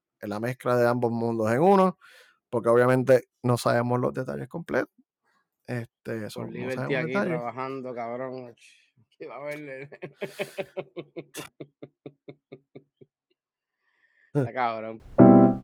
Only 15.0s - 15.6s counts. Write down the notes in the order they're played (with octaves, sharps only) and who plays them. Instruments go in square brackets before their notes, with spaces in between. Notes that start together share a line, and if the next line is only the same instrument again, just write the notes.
[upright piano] B2 G3 C4 E4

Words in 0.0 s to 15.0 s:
la mezcla de ambos mundos en uno, porque obviamente no sabemos los detalles completos. Este, eso, Por Liberty aquí trabajando, cabrón. va a verle. cabrón.